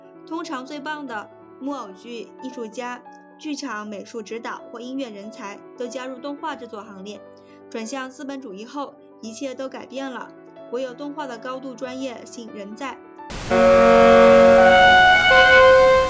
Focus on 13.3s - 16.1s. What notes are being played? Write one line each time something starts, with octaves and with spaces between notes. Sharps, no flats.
F#3 A#3
F#5
C5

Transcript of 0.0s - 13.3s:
通常最棒的。木偶剧艺术家、剧场美术指导或音乐人才都加入动画制作行列。转向资本主义后，一切都改变了，唯有动画的高度专业性仍在。